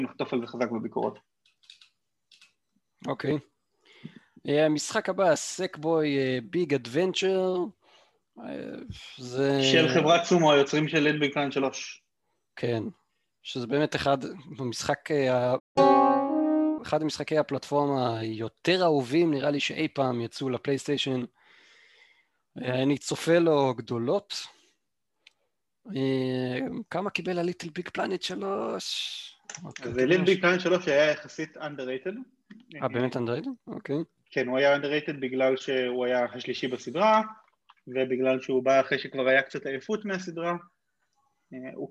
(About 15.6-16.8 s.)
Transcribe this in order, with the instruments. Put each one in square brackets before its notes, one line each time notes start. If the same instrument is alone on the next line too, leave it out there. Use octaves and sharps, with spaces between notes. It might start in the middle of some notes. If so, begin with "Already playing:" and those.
[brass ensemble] C3 C4 [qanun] C#4 G4
[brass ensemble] D#4